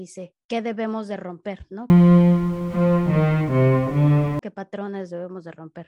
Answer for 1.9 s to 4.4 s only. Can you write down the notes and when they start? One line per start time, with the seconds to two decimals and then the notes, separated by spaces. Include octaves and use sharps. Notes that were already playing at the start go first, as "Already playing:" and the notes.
Already playing: F3
2.70 F3
3.11 D#3
3.51 C3
3.91 D3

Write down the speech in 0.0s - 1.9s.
dice qué debemos de romper, ¿no?